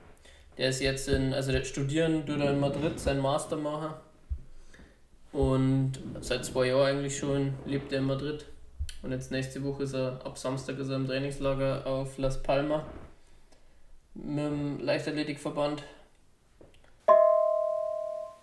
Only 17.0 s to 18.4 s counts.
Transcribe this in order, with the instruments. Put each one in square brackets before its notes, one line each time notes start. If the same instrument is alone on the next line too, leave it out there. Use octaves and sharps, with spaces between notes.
[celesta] D#5 E5 C6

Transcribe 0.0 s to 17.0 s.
Der ist jetzt in, also der studieren tut er in Madrid seinen Master machen. Und seit zwei Jahren eigentlich schon lebt er in Madrid. Und jetzt nächste Woche ist er, ab Samstag ist er im Trainingslager auf Las Palmas mit dem Leichtathletikverband.